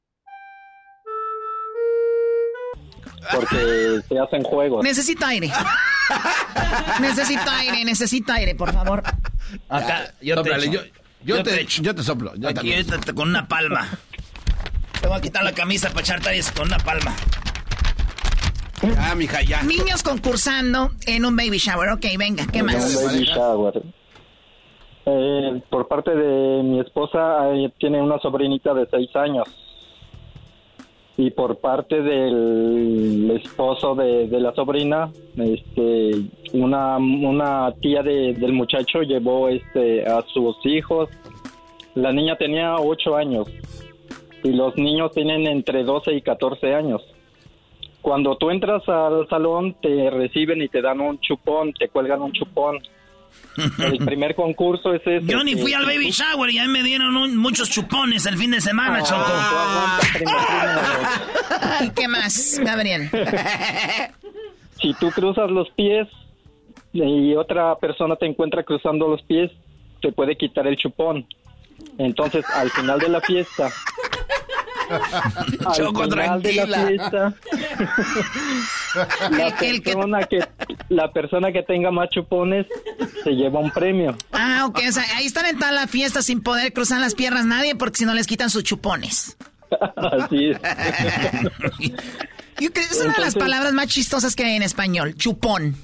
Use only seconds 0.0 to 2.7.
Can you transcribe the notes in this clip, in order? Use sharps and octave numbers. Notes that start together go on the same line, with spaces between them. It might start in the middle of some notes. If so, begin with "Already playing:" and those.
G5
A4
A4
A#4
B4